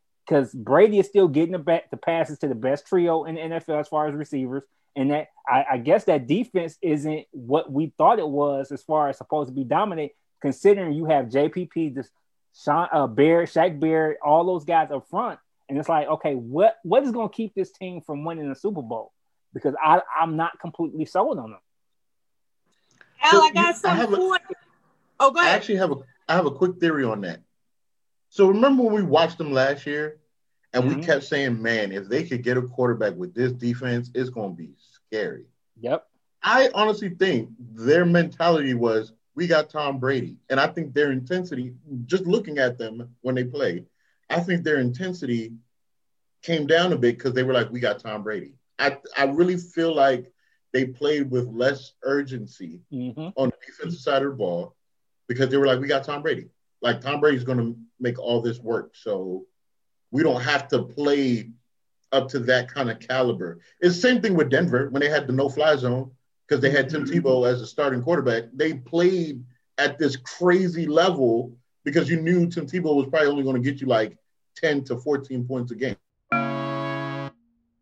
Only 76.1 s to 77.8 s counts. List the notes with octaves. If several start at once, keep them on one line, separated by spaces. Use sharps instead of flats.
C#3 A#3 E4 C#5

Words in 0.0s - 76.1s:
Because Brady is still getting the back the passes to the best trio in the NFL as far as receivers. And that I, I guess that defense isn't what we thought it was as far as supposed to be dominant, considering you have JPP, this Sean uh, Barrett, Shaq Barrett, all those guys up front. And it's like, okay, what what is going to keep this team from winning the Super Bowl? Because I, I'm not completely sold on them. Al, I got something for Oh, go ahead. I actually have a I have a quick theory on that. So remember when we watched them last year and mm-hmm. we kept saying, man, if they could get a quarterback with this defense, it's going to be scary. Yep. I honestly think their mentality was, we got Tom Brady. And I think their intensity, just looking at them when they play, I think their intensity came down a bit because they were like, we got Tom Brady. I, I really feel like they played with less urgency mm-hmm. on the defensive side of the ball because they were like, we got Tom Brady. Like Tom Brady's going to make all this work, so we don't have to play up to that kind of caliber. It's the same thing with Denver when they had the no-fly zone because they had Tim mm-hmm. Tebow as a starting quarterback. They played at this crazy level because you knew Tim Tebow was probably only going to get you like 10 to 14 points a game.